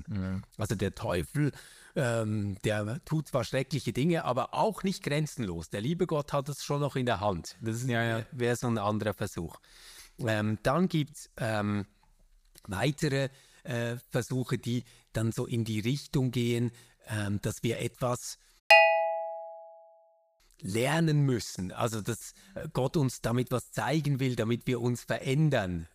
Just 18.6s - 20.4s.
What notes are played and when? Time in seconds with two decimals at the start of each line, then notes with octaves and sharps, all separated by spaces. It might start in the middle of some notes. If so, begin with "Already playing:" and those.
18.70 E5 G#5 F7